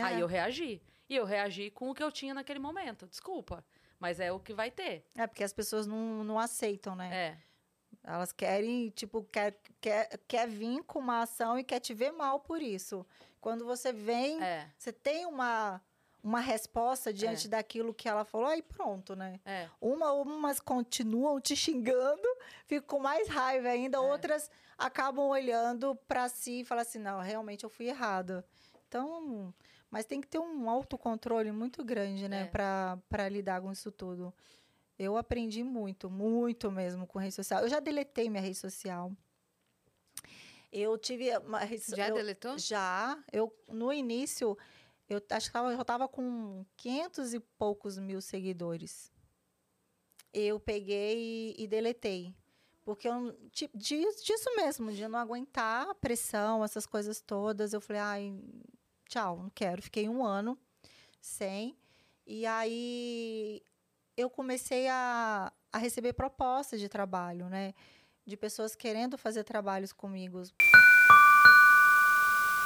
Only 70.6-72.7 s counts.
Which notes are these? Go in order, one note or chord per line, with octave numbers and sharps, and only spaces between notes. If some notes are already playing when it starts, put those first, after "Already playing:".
Already playing: D7
F#6
D6
F#6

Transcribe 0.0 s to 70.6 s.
Aí eu reagi. E eu reagi com o que eu tinha naquele momento. Desculpa. Mas é o que vai ter. É porque as pessoas não, não aceitam, né? É. Elas querem, tipo, quer, quer, quer vir com uma ação e quer te ver mal por isso. Quando você vem, É. você tem uma, uma resposta diante É. daquilo que ela falou, aí pronto, né? É. Uma, umas continuam te xingando, ficam com mais raiva ainda, É. outras acabam olhando pra si e falam assim: não, realmente eu fui errada. Então, mas tem que ter um autocontrole muito grande, né, É. Para lidar com isso tudo. Eu aprendi muito, muito mesmo com rede social. Eu já deletei minha rede social. Eu tive uma rede Já eu- deletou? Já. Eu, no início, eu acho que eu estava com 500 e poucos mil seguidores. Eu peguei e, deletei. Porque eu, tipo, disso mesmo, de não aguentar a pressão, essas coisas todas. Eu falei, ai, tchau, não quero. Fiquei um ano sem. E aí eu comecei a, a receber propostas de trabalho, né? De pessoas querendo fazer trabalhos comigo